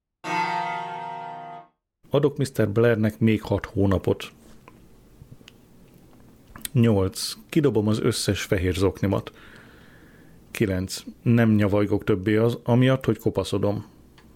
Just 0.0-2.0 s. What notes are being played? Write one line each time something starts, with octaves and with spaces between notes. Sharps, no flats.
B2 D#3 F3